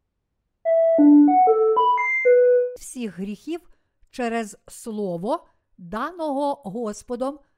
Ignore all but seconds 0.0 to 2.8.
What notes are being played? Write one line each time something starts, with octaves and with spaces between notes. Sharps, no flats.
E5
D4
F#5
A4
B5
C7
B4